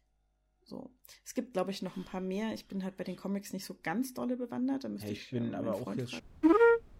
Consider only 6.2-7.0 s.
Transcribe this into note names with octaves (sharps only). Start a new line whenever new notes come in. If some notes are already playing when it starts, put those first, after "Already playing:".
D#4
E4
G#4
A#4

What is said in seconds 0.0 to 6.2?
So. Es gibt, glaube ich, noch ein paar mehr. Ich bin halt bei den Comics nicht so ganz dolle bewandert. Da müsste ja, ich, ich bin äh, aber auch jetzt fragen.